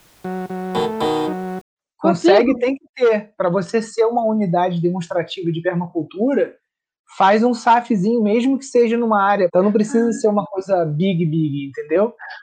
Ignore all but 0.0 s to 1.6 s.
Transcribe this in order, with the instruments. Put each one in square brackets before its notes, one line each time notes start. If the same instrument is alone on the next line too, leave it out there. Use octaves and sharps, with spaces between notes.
[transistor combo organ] F#3
F#3
[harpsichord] B2 D#3 [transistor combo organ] A3
[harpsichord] B2 D#3 [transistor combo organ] D#4
[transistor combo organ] F#3